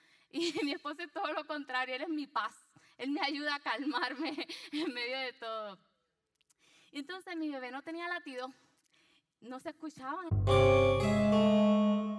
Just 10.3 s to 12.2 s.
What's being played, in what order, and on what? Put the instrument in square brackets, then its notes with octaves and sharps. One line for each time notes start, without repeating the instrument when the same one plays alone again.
[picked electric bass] G1
[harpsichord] C3 C#4 D6
[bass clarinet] G#3 [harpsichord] G#4 E5
[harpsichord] A3